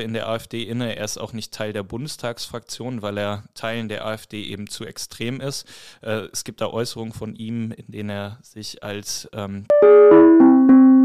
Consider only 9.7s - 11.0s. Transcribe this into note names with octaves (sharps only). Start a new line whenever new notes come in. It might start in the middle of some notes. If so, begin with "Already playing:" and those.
Already playing: D5
G#4
E4
C4
C4